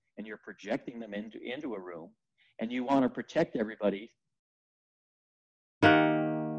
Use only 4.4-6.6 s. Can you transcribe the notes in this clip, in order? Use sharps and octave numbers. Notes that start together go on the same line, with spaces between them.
D#3 A#3 G4 F#5